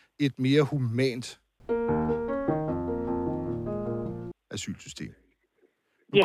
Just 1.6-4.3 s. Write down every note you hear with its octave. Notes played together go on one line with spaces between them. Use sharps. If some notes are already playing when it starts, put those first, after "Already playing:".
A#3
D#2
A#3
C#4
D#3
F2
A#3
F2
D#3
A#2
G#3
A#2
F3